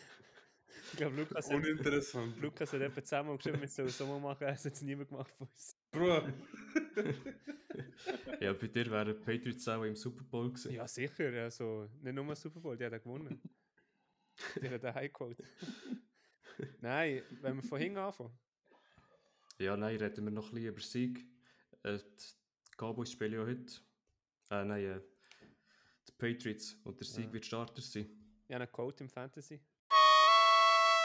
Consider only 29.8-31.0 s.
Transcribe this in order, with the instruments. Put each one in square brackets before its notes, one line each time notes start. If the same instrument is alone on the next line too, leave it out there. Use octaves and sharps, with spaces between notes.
[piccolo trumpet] D#5 [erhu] C#6
[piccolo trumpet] E5